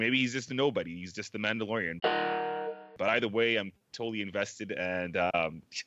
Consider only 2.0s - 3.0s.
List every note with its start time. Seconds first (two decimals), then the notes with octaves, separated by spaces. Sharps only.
2.04 A#4 D#5 F#5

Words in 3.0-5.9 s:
But either way, I'm totally invested and um